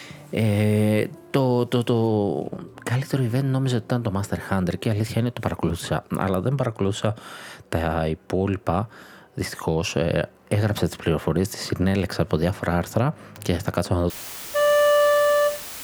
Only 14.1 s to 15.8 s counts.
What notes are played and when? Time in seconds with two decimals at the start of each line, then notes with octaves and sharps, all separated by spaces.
14.55 D5